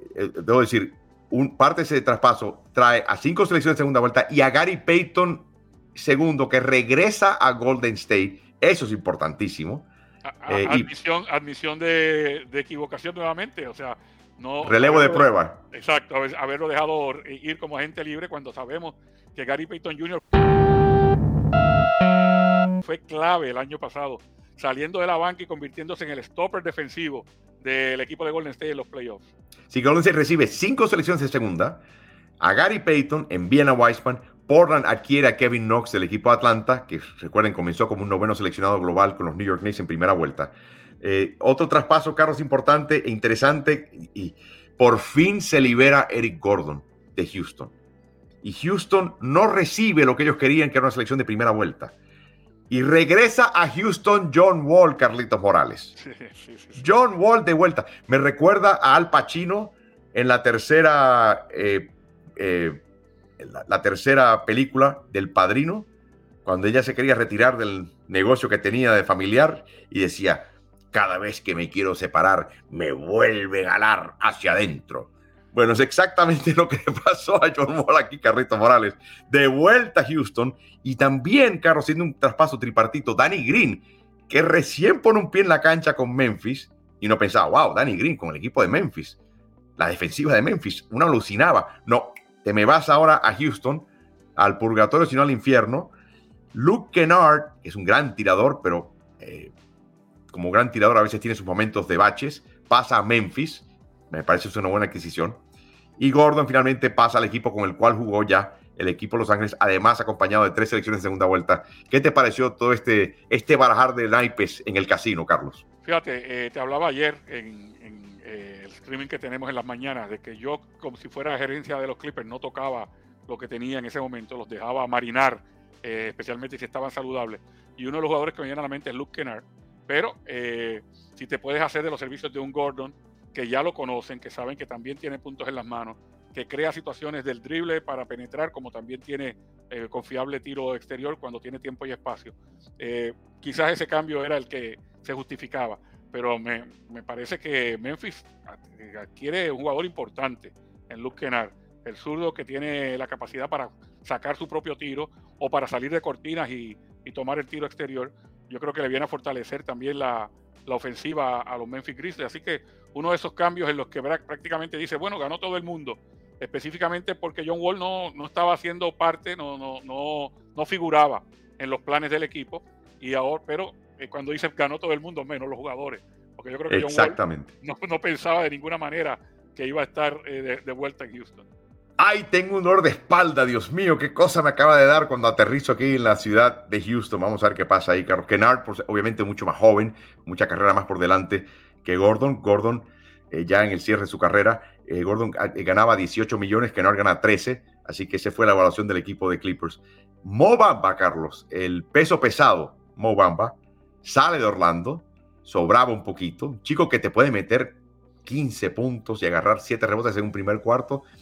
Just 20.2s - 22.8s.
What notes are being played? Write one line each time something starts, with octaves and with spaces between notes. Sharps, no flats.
G#1 D2 A2 G4
E5 F5
F#3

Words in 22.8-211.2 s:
fue clave el año pasado saliendo de la banca y convirtiéndose en el stopper defensivo del equipo de Golden State en los playoffs. Si Golden State recibe cinco selecciones de segunda, a Gary Payton envían a Weisman, Portland adquiere a Kevin Knox del equipo de Atlanta, que recuerden comenzó como un noveno seleccionado global con los New York Knicks en primera vuelta. Eh, otro traspaso, Carlos, importante e interesante, y por fin se libera Eric Gordon de Houston. Y Houston no recibe lo que ellos querían, que era una selección de primera vuelta. Y regresa a Houston John Wall, Carlitos Morales. John Wall de vuelta. Me recuerda a Al Pacino en la tercera eh, eh, la, tercera película del Padrino, cuando ella se quería retirar del negocio que tenía de familiar y decía, cada vez que me quiero separar, me a ganar hacia adentro. Bueno, es exactamente lo que pasó a John Wall aquí, Carrito Morales. De vuelta a Houston y también, Carlos, siendo un traspaso tripartito, Danny Green, que recién pone un pie en la cancha con Memphis y no pensaba, wow, Danny Green con el equipo de Memphis, la defensiva de Memphis, uno alucinaba. No, te me vas ahora a Houston, al purgatorio, sino al infierno. Luke Kennard, que es un gran tirador, pero eh, como gran tirador a veces tiene sus momentos de baches, pasa a Memphis, me parece que es una buena adquisición. Y Gordon finalmente pasa al equipo con el cual jugó ya el equipo de Los Ángeles, además acompañado de tres selecciones de segunda vuelta. ¿Qué te pareció todo este, este barajar de naipes en el casino, Carlos? Fíjate, eh, te hablaba ayer en, eh, el streaming que tenemos en las mañanas de que yo, como si fuera gerencia de los Clippers, no tocaba lo que tenía en ese momento, los dejaba marinar, eh, especialmente si estaban saludables. Y uno de los jugadores que me viene a la mente es Luke Kennard. Pero si te puedes hacer de los servicios de un Gordon, que ya lo conocen, que saben que también tiene puntos en las manos, que crea situaciones del drible para penetrar, como también tiene eh, confiable tiro exterior cuando tiene tiempo y espacio. Eh, quizás ese cambio era el que se justificaba, pero me, parece que Memphis adquiere un jugador importante en Luke Kennard, el zurdo que tiene la capacidad para sacar su propio tiro o para salir de cortinas y, tomar el tiro exterior. Yo creo que le viene a fortalecer también la, la ofensiva a los Memphis Grizzlies. Así que uno de esos cambios en los que prácticamente dice, bueno, ganó todo el mundo, específicamente porque John Wall no, no estaba haciendo parte, no, no, no, no figuraba en los planes del equipo. Y ahora, pero eh, cuando dice ganó todo el mundo, menos los jugadores. Porque yo creo que John Wall no, no pensaba de ninguna manera que iba a estar eh, de, vuelta en Houston. Ay, tengo un dolor de espalda, Dios mío, qué cosa me acaba de dar cuando aterrizo aquí en la ciudad de Houston. Vamos a ver qué pasa ahí, Carlos. Kennard, obviamente mucho más joven, mucha carrera más por delante que Gordon. Gordon eh, ya en el cierre de su carrera. Eh, Gordon ah, eh, ganaba 18 millones, que no gana 13, así que esa fue la evaluación del equipo de Clippers. Mo Bamba, Carlos, el peso pesado, Mo Bamba, sale de Orlando, sobraba un poquito, un chico que te puede meter 15 puntos y agarrar 7 rebotes en un primer cuarto